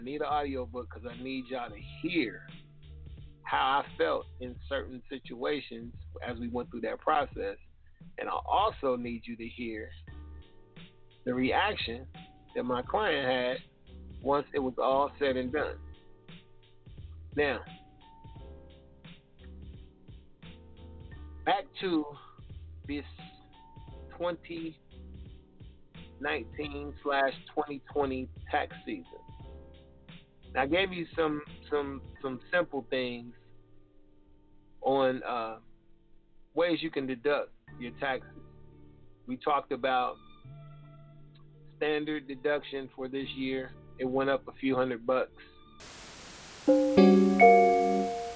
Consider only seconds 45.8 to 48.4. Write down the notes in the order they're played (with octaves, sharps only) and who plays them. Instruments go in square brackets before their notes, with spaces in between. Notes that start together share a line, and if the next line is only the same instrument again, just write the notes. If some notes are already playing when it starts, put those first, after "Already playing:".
[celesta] D4 C5
[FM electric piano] G3 C#4 F#4
[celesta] A#4 F5 C#7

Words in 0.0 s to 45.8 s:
need an audio book because I need y'all to hear how I felt in certain situations as we went through that process. And I also need you to hear the reaction that my client had once it was all said and done. Now, back to this 2019 slash 2020 tax season. I gave you some some some simple things on uh, ways you can deduct your taxes. We talked about standard deduction for this year. It went up a few hundred bucks.